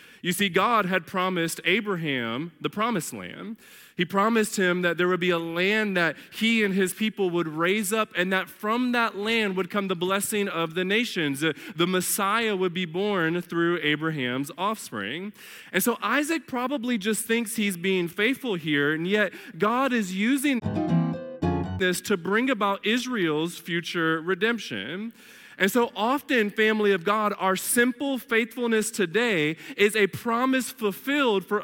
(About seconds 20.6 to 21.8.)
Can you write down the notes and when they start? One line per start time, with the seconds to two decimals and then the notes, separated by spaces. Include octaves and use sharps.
20.62 D2 G#2 G3 B3
20.75 G3 D#4 F4
20.88 E3 G3 A#3 C4 E4
21.13 B3 C5
21.42 F2 D3 C#4 F4 G#4 G#5
21.63 F#2 F#5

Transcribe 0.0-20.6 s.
You see, God had promised Abraham the promised land. He promised him that there would be a land that he and his people would raise up, and that from that land would come the blessing of the nations. Uh, the Messiah would be born through Abraham's offspring. And so Isaac probably just thinks he's being faithful here, and yet God is using